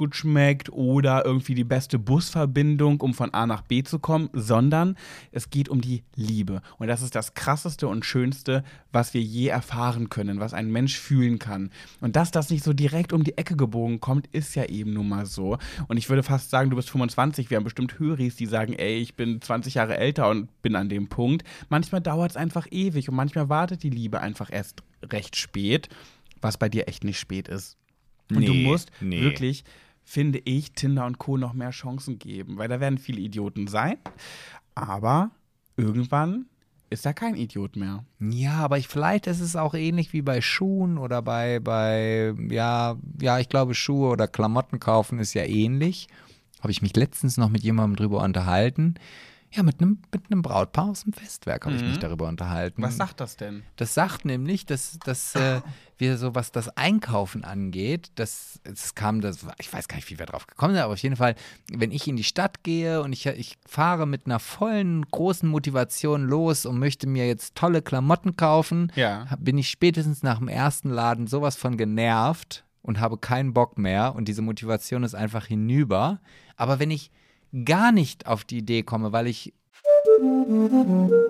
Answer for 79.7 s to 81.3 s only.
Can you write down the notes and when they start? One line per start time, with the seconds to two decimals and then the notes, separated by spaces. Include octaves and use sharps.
79.86 D5
80.06 A4
80.20 C4
80.48 A3
80.71 C4
80.86 F#3
81.10 A#4